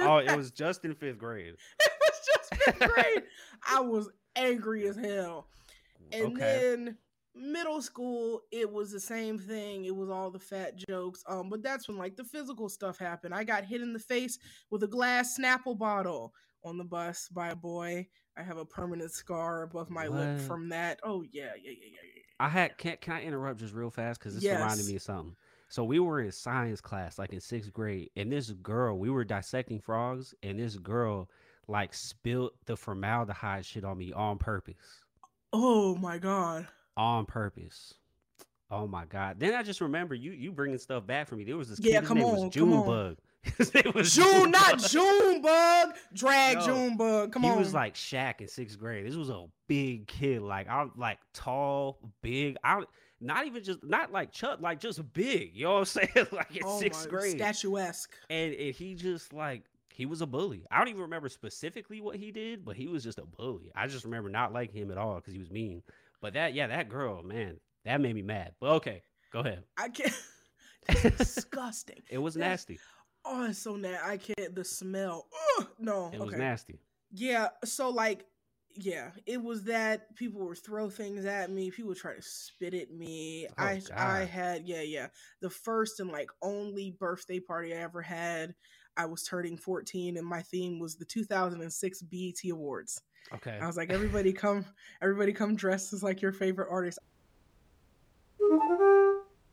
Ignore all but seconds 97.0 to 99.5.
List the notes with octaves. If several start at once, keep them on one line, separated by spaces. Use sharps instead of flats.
G#4
D#4
A5
F4
G4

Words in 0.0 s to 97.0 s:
Oh, it was just in fifth grade. it was just fifth grade. I was angry as hell, and okay. then middle school it was the same thing it was all the fat jokes um but that's when like the physical stuff happened i got hit in the face with a glass snapple bottle on the bus by a boy i have a permanent scar above my what? lip from that oh yeah yeah yeah yeah, yeah. i had can, can i interrupt just real fast because this yes. reminded me of something so we were in science class like in sixth grade and this girl we were dissecting frogs and this girl like spilled the formaldehyde shit on me on purpose oh my god on purpose. Oh my god! Then I just remember you you bringing stuff back for me. There was this yeah, kid. come his on, name was Junebug. it was June, not Junebug. Drag Yo, Junebug. Come he on. He was like Shaq in sixth grade. This was a big kid. Like I'm like tall, big. I not even just not like Chuck, like just big. You know what I'm saying? like in oh sixth my, grade, statuesque. And and he just like he was a bully. I don't even remember specifically what he did, but he was just a bully. I just remember not liking him at all because he was mean. But that, yeah, that girl, man, that made me mad. But okay, go ahead. I can't. disgusting. it was nasty. Oh, it's so nasty. I can't. The smell. Ugh, no. It okay. was nasty. Yeah. So like, yeah, it was that people would throw things at me. People would try to spit at me. Oh, I God. I had yeah yeah the first and like only birthday party I ever had. I was turning 14 and my theme was the 2006 BET Awards. Okay. I was like, everybody come, everybody come dressed as like your favorite artist.